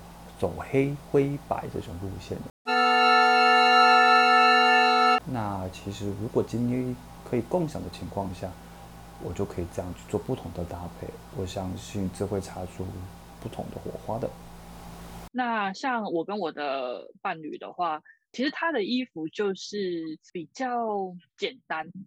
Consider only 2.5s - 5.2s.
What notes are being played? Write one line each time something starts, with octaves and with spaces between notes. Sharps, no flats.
B3 A4 A5 E6 F6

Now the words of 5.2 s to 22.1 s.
那其实如果今天可以共享的情况下，我就可以这样去做不同的搭配，我相信这会擦出不同的火花的。那像我跟我的伴侣的话。其实他的衣服就是比较简单，